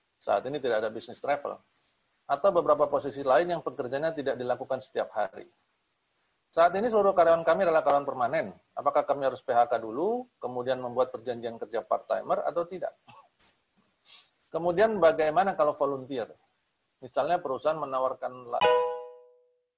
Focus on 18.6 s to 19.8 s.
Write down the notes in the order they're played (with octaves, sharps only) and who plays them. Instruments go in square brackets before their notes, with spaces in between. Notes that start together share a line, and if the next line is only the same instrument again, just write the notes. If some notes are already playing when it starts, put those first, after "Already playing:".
[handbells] B4 D#5 G#5 B5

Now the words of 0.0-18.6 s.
Saat ini tidak ada bisnis travel. Atau beberapa posisi lain yang pekerjaannya tidak dilakukan setiap hari. Saat ini seluruh karyawan kami adalah karyawan permanen. Apakah kami harus PHK dulu, kemudian membuat perjanjian kerja part-timer atau tidak? Kemudian bagaimana kalau volunteer? Misalnya perusahaan menawarkan